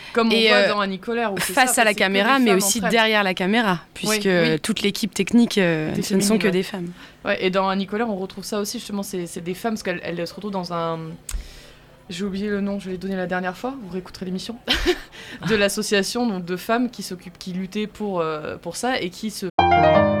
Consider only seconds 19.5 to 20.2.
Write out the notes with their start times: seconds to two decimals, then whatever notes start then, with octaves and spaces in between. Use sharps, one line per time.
19.58 F2 G5
19.71 F5
19.76 D#3
19.83 D#5
19.95 G#2 D5